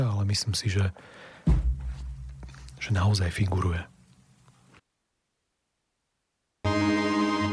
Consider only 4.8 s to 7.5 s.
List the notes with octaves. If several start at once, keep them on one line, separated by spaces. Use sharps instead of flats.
G2 G#3 D#4 C6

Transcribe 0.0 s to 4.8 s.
ale myslím si, že, že naozaj figuruje.